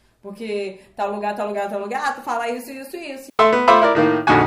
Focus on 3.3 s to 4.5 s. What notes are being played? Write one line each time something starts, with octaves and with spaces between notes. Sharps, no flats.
A3 A4 E5 C6
B3
A3 F4 C5 E5 B5 D6
E4 A#4 D5
A2 D#3 A#3
A#1 F2 D3 D#4 F#4 G#5